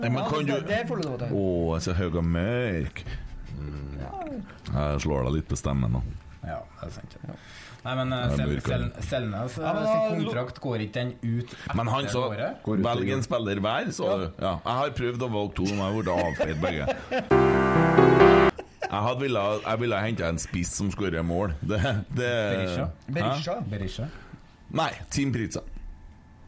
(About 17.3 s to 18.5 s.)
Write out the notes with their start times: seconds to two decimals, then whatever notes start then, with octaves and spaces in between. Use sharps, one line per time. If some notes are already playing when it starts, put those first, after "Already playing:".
17.31 C2 F4 G4
17.53 C2
17.75 E3
17.98 C3 F#4 G#4
18.20 C2 F4 G4